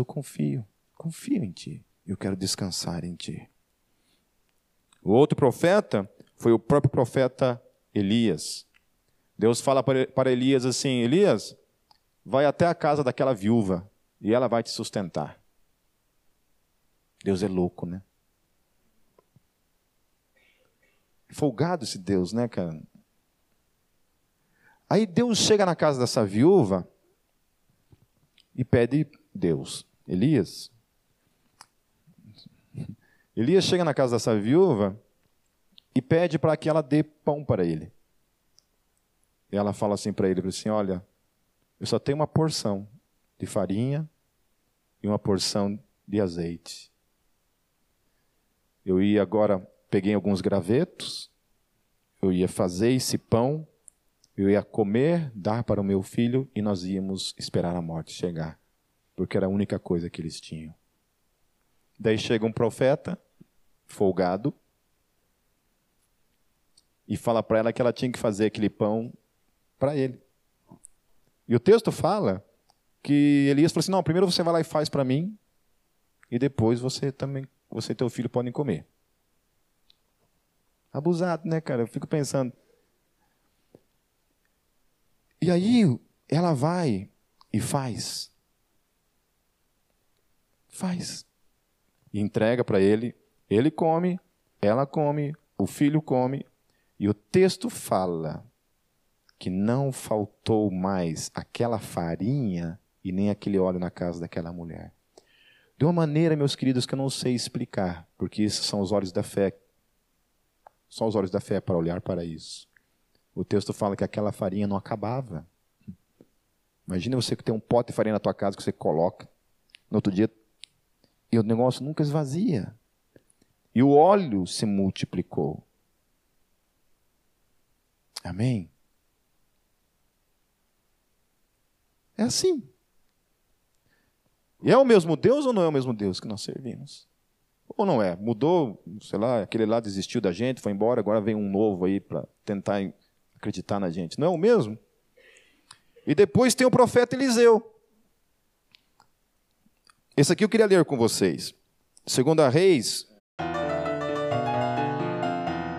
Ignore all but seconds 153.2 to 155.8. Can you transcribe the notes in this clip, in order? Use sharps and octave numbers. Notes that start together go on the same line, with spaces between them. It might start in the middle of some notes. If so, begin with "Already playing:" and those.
E2 F4
D5
D3
E5
D3 E5
D5
D3
D5
B2 F5
G#5
B2
F5
D3 G#5
F3
C4 F5
E2 F5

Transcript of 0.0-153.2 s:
confio, confio em ti. Eu quero descansar em ti. O outro profeta foi o próprio profeta Elias. Deus fala para Elias assim: Elias, vai até a casa daquela viúva e ela vai te sustentar. Deus é louco, né? Folgado esse Deus, né, cara? Aí Deus chega na casa dessa viúva e pede Deus, Elias. Elias chega na casa dessa viúva e pede para que ela dê pão para ele. E ela fala assim para ele, assim, olha, eu só tenho uma porção de farinha e uma porção de azeite. Eu ia agora, peguei alguns gravetos, eu ia fazer esse pão, eu ia comer, dar para o meu filho e nós íamos esperar a morte chegar, porque era a única coisa que eles tinham. Daí chega um profeta, folgado, e fala para ela que ela tinha que fazer aquele pão para ele. E o texto fala que Elias falou assim: não, primeiro você vai lá e faz para mim, e depois você também, você e teu filho podem comer. Abusado, né, cara? Eu fico pensando. E aí ela vai e faz. Faz. E entrega para ele. Ele come, ela come, o filho come. E o texto fala que não faltou mais aquela farinha e nem aquele óleo na casa daquela mulher. De uma maneira, meus queridos, que eu não sei explicar, porque esses são os olhos da fé. São os olhos da fé para olhar para isso. O texto fala que aquela farinha não acabava. Imagina você que tem um pote de farinha na tua casa que você coloca no outro dia e o negócio nunca esvazia. E o óleo se multiplicou. Amém? É assim. E é o mesmo Deus ou não é o mesmo Deus que nós servimos? Ou não é? Mudou, sei lá, aquele lá desistiu da gente, foi embora, agora vem um novo aí para tentar acreditar na gente. Não é o mesmo? E depois tem o profeta Eliseu. Esse aqui eu queria ler com vocês. Segunda Reis,